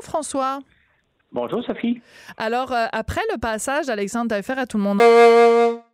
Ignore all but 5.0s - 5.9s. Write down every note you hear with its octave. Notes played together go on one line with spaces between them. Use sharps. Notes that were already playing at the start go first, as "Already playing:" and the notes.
Already playing: A#3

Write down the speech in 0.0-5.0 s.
François. Bonjour Sophie. Alors, euh, après le passage d'Alexandre Taillefer à Tout le monde